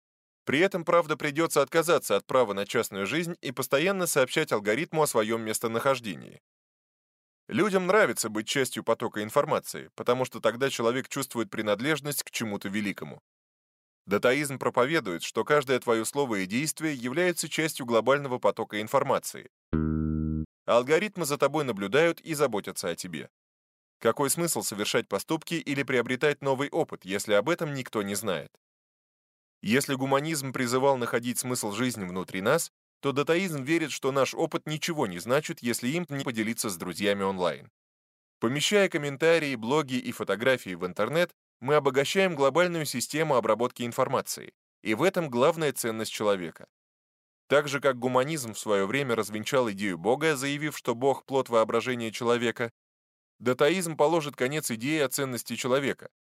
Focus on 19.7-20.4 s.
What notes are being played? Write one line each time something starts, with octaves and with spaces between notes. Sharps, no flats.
D#2